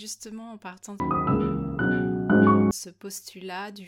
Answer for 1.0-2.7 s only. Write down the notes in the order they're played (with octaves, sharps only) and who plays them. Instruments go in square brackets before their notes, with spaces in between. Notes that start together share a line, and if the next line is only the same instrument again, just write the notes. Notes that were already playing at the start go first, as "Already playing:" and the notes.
Already playing: [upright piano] D#2 D#3 F#3 C#4 B5
D#6
C#2 C#3 E3 A#3 E6
B2 F#3 C#4 F#6
G#2 F#3 C#4 F#6
C#6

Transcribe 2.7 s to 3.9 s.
ce postulat du